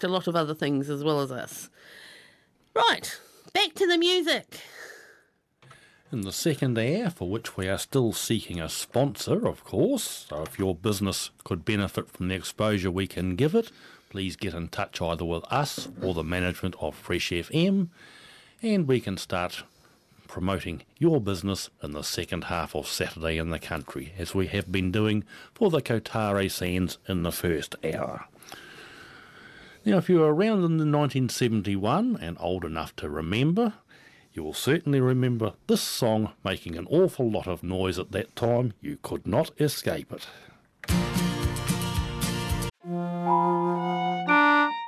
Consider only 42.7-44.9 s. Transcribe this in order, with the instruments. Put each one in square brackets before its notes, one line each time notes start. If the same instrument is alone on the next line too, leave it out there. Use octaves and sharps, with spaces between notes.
[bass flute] F3 [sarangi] F4
[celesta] G#5 A#5 B5
[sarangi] F#5
[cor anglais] D4 [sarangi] A#5 [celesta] D7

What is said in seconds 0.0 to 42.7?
a lot of other things as well as us. Right, back to the music. In the second hour, for which we are still seeking a sponsor, of course, so if your business could benefit from the exposure we can give it, please get in touch either with us or the management of Fresh FM, and we can start promoting your business in the second half of Saturday in the country, as we have been doing for the Kotare Sands in the first hour. Now, if you were around in the 1971 and old enough to remember, you will certainly remember this song making an awful lot of noise at that time. You could not escape it.